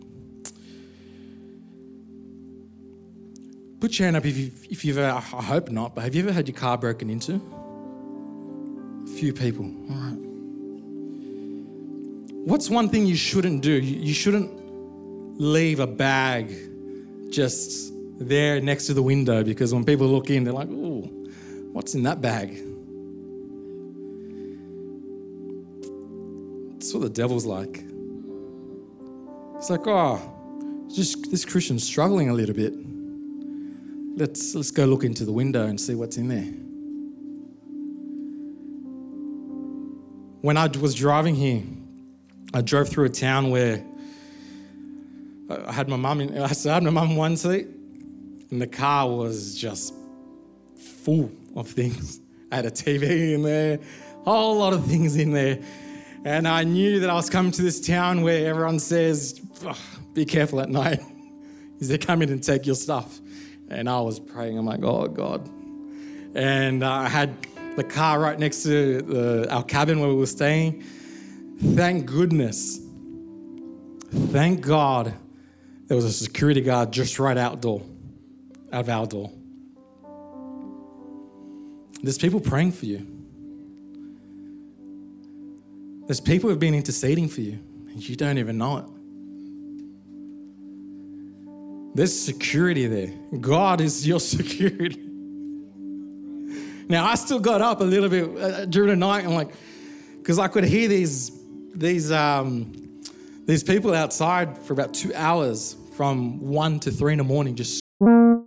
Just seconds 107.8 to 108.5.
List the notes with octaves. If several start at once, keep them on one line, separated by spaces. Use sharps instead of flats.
G3
A#3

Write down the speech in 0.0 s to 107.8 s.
Put your hand up if you've, if you've ever, I hope not, but have you ever had your car broken into? A few people. All right. What's one thing you shouldn't do? You, shouldn't leave a bag just there next to the window because when people look in, they're like, ooh, what's in that bag? That's what the devil's like. It's like, oh, just this Christian's struggling a little bit. Let's let's go look into the window and see what's in there. When I was driving here, I drove through a town where I had my mum in I had my mum one seat, and the car was just full of things. I had a TV in there, a whole lot of things in there. And I knew that I was coming to this town where everyone says, be careful at night. Is they come in and take your stuff? And I was praying, I'm like, oh God. And uh, I had the car right next to the, our cabin where we were staying. Thank goodness. Thank God there was a security guard just right out outdoor, out of our door. There's people praying for you. There's people who've been interceding for you, and you don't even know it. There's security there. God is your security. Now, I still got up a little bit uh, during the night. I'm like, because I could hear these these um, these people outside for about two hours from one to three in the morning, just